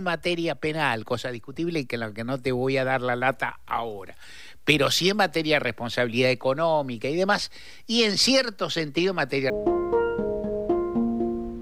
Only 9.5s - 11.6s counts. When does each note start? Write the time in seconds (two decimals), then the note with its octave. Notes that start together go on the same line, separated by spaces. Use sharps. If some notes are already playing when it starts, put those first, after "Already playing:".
Already playing: G#3
9.66 F4
9.93 A#4
10.18 G#3
10.44 G#3
10.69 F4
10.95 A#3
11.20 F4